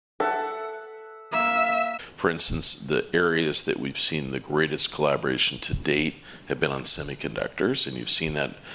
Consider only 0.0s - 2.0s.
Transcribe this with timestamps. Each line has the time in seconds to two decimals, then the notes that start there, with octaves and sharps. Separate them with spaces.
0.20 A4 E5 F#5
1.33 A#3 E5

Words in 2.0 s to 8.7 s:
for instance, the areas that we've seen the greatest collaboration to date have been on semiconductors, and you've seen that